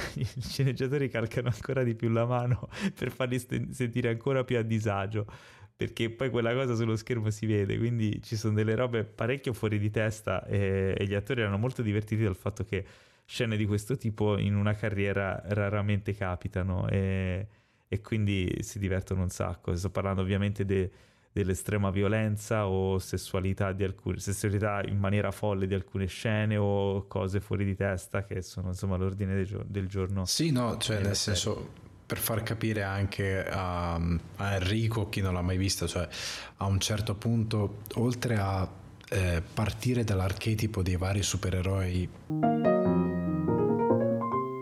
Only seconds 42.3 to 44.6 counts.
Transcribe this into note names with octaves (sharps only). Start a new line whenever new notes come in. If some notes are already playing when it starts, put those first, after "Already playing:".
Already playing: D#3
A#3 F5
F#3 D#5
F2
F2
D#3
A#2 A#4
G#4
A#3 A#4
A#4
A#2 C5
C#5
A#3
C6
C3 C6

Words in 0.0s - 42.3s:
i sceneggiatori calcano ancora di più la mano per farli st- sentire ancora più a disagio, perché poi quella cosa sullo schermo si vede, quindi ci sono delle robe parecchio fuori di testa e, e gli attori erano molto divertiti dal fatto che scene di questo tipo in una carriera raramente capitano e, e quindi si divertono un sacco. Sto parlando ovviamente di dell'estrema violenza o sessualità, di alcune, sessualità in maniera folle di alcune scene o cose fuori di testa che sono insomma l'ordine del, del giorno. Sì, no, cioè nel senso per far capire anche a, a, Enrico, chi non l'ha mai vista, cioè a un certo punto, oltre a eh, partire dall'archetipo dei vari supereroi